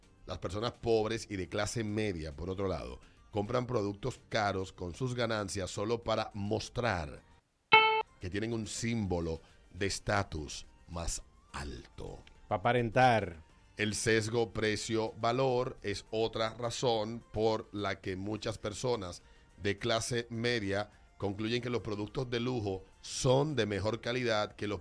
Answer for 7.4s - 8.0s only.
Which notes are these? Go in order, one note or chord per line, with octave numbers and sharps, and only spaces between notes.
A4